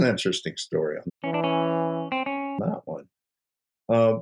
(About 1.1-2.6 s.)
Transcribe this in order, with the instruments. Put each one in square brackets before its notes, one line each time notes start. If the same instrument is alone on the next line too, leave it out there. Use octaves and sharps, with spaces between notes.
[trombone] E3 [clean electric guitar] C#4
[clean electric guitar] D4
C#4
C4
C#4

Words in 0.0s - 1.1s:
an interesting story on